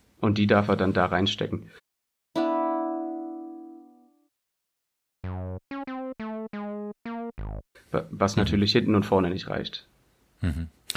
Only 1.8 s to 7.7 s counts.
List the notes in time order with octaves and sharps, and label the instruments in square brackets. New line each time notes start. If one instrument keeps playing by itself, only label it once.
[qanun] B3 D4 E4
[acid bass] F#2
C#4
C4
A3
G#3
A#3
G#1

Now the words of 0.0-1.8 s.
Und die darf er dann da reinstecken,